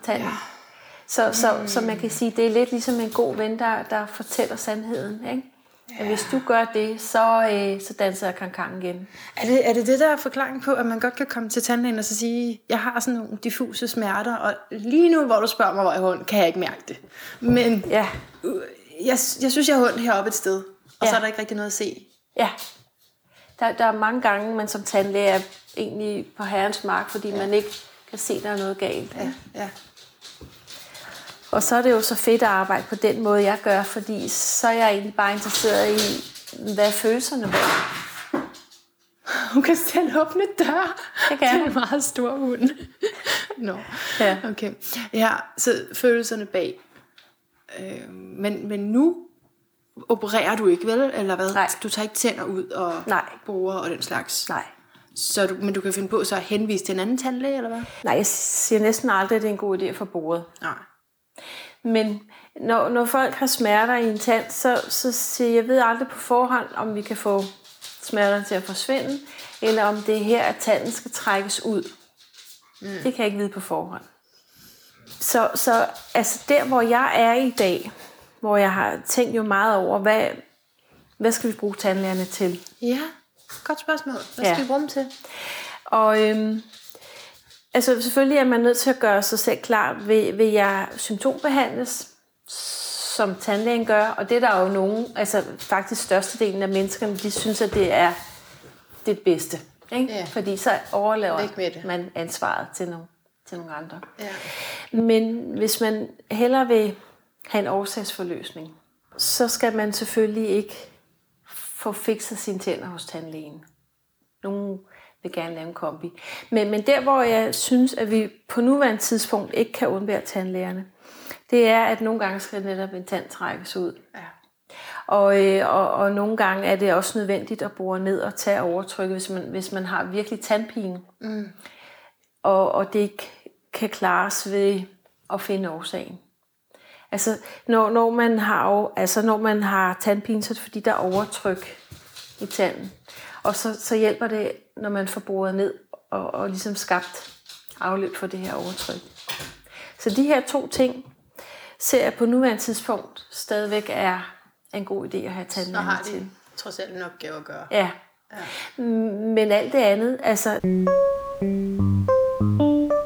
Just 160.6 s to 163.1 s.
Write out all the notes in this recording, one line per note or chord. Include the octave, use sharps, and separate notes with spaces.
F#3
C#5
G3
G2
C5
G#2
D4
D5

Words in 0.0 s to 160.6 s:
tanden. Ja. Så, så, så man kan sige, det er lidt ligesom en god ven, der, der fortæller sandheden. Ikke? Ja. At hvis du gør det, så, øh, så danser jeg kankan igen. Er det, er det det, der er forklaring på, at man godt kan komme til tandlægen og så sige, jeg har sådan nogle diffuse smerter, og lige nu, hvor du spørger mig, hvor jeg har ondt, kan jeg ikke mærke det. Men Ja, øh, jeg, jeg synes, jeg har ondt heroppe et sted, og ja. så er der ikke rigtig noget at se. ja. Der, der er mange gange, man som tandlæge er egentlig på herrens mark, fordi ja. man ikke kan se, der er noget galt. Ja, ja. Og så er det jo så fedt at arbejde på den måde, jeg gør, fordi så er jeg egentlig bare interesseret i, hvad følelserne var. Hun kan selv åbne dør. Det kan Det er en meget stor hund. Nå, Ja. okay. Ja, så følelserne bag. Øh, men, men nu opererer du ikke, vel? Eller hvad? Nej. Du tager ikke tænder ud og Nej. borer og den slags? Nej. Så du, men du kan finde på så at henvise til en anden tandlæge, eller hvad? Nej, jeg siger næsten aldrig, at det er en god idé få bordet. Nej. Men når, når folk har smerter i en tand, så, så siger jeg, jeg ved aldrig på forhånd, om vi kan få smerterne til at forsvinde, eller om det er her, at tanden skal trækkes ud. Mm. Det kan jeg ikke vide på forhånd. Så, så altså der, hvor jeg er i dag, hvor jeg har tænkt jo meget over, hvad, hvad skal vi bruge tandlægerne til? Ja, godt spørgsmål. Hvad Ja. skal vi bruge dem til? Og øhm, altså selvfølgelig er man nødt til at gøre sig selv klar, vil, vil jeg symptombehandles, som tandlægen gør, og det er der jo nogen, altså faktisk størstedelen af menneskerne, de synes, at det er det bedste. Ikke? Ja. Fordi så overlaver det. man ansvaret til nogle, til nogle andre. Ja. Men hvis man hellere vil have en årsagsforløsning, så skal man selvfølgelig ikke få fikset sine tænder hos tandlægen. Nogle vil gerne lave en kombi. Men, men der, hvor jeg synes, at vi på nuværende tidspunkt ikke kan undvære tandlægerne, det er, at nogle gange skal netop en tand trækkes ud. ja. Og, øh, og, og nogle gange er det også nødvendigt at bore ned og tage overtrykket, hvis man, hvis man har virkelig tandpine. Mm. Og, og det ikke kan klares ved at finde årsagen. Altså, når, når, man har, altså, når man har tandpine, så er det fordi, der er overtryk i tanden. Og så, så hjælper det, når man får boret ned og, og ligesom skabt afløb for det her overtryk. Så de her to ting ser jeg på nuværende tidspunkt stadigvæk er en god idé at have tandlægen Så har de til. trods alt en opgave at gøre. Ja. ja. Men alt det andet, altså